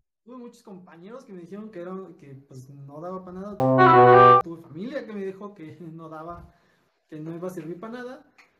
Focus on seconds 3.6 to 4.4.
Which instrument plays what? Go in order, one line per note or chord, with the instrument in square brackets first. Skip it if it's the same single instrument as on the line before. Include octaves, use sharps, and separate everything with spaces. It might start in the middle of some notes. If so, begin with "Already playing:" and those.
Already playing: [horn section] C3
[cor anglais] F#4
E4
[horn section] B2 [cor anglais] F#4
[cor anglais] F#4
G4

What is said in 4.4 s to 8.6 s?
Tuve familia que me dijo que no daba, que no iba a servir para nada.